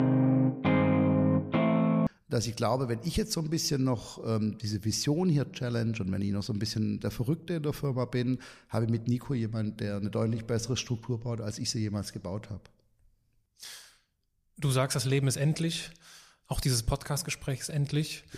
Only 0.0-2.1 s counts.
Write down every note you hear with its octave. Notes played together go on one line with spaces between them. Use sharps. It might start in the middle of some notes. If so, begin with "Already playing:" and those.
Already playing: C3 D#3 G#3 C4
G2 D#3 G#3 C4
E3 A3 C4 E4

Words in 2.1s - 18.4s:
dass ich glaube, wenn ich jetzt so ein bisschen noch ähm, diese Vision hier challenge und wenn ich noch so ein bisschen der Verrückte in der Firma bin, habe ich mit Nico jemand, der eine deutlich bessere Struktur baut, als ich sie jemals gebaut habe. Du sagst, das Leben ist endlich. Auch dieses Podcast-Gespräch ist endlich.